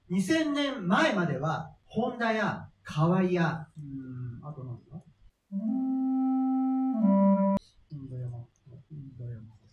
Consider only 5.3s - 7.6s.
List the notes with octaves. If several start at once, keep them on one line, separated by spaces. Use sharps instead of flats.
G3
A3
C4
A3
G3
G3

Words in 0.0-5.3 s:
2000年前までは、ホンダや河合や、うん、あと何だ